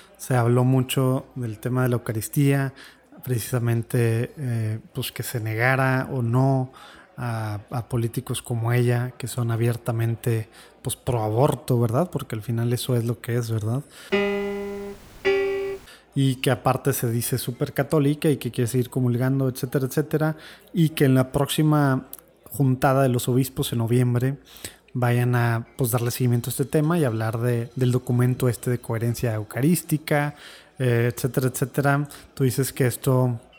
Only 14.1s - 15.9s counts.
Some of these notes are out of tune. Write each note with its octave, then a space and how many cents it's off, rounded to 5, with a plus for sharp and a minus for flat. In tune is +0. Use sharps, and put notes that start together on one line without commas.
G3 +40 G#4 +20 D#5 -35
C#4 +10 G4 +0 D5 -45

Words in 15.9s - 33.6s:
y que aparte se dice súper católica y que quiere seguir comulgando, etcétera, etcétera, y que en la próxima juntada de los obispos en noviembre vayan a pues, darle seguimiento a este tema y hablar de, del documento este de coherencia eucarística, eh, etcétera, etcétera. Tú dices que esto